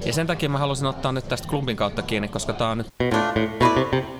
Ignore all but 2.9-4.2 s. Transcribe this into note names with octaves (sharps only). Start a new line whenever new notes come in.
B2
A2 A3 D4 F4
A2
B2 A3 E4 B4 D5
C3
C3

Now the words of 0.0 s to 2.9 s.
Ja sen takia mä halusin ottaa nyt tästä klubin kautta kiinni, koska tämä on nyt